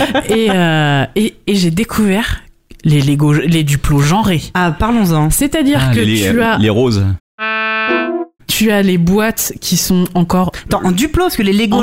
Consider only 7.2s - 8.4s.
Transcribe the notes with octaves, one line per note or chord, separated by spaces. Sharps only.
A3
B3 E4 F4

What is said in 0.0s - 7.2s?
et euh, et, et j'ai découvert les Lego, les Duplos genrés. Ah, parlons-en. C'est-à-dire Ah, que les, tu as les roses.